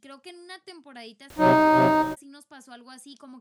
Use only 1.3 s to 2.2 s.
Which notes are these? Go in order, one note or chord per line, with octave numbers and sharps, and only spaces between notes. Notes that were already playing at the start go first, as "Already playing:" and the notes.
C3 F#3 D#4
C3 F#3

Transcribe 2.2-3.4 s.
sí nos pasó algo así como